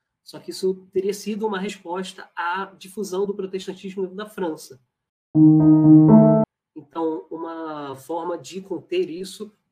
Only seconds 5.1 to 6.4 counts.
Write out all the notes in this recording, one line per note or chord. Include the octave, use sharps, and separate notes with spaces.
D#3
D#4
D#3
A3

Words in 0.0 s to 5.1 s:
Só que isso teria sido uma resposta à difusão do protestantismo dentro da França.